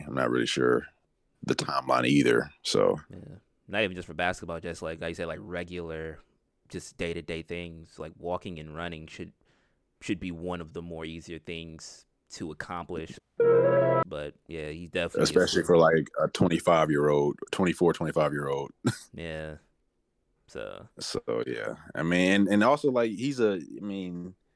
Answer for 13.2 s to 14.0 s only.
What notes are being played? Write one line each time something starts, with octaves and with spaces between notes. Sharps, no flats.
C3 F3 G#3 E4 A#4
C5
C#5
E5